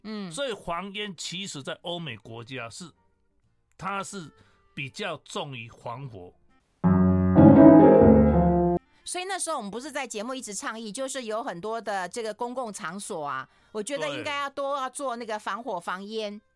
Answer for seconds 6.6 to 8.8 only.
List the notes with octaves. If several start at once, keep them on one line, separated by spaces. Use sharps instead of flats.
F#2
G#1 A2 D3 C#4
E3 C#4 D#4 E4
G#3 C4 C#4 G#4 A#4
D2
F3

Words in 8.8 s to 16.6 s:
所以那时候我们不是在节目一直倡议，就是有很多的这个公共场所啊，我觉得应该要多要做那个防火防烟。